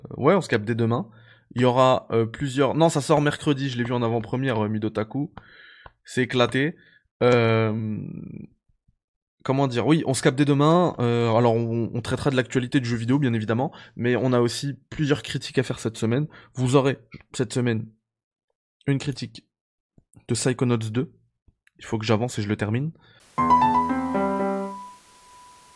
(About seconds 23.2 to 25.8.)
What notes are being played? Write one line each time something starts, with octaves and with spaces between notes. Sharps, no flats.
E2 C6
B5
E2 A5
B5
C4
G3
G3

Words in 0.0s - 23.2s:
Ouais, on se capte dès demain. Il y aura euh, plusieurs... Non, ça sort mercredi, je l'ai vu en avant-première, Midotaku. C'est éclaté. Comment dire Oui, on se capte dès demain. Euh, alors, on, traitera de l'actualité du jeu vidéo, bien évidemment. Mais on a aussi plusieurs critiques à faire cette semaine. Vous aurez, cette semaine, une critique de Psychonauts 2. Il faut que j'avance et je le termine.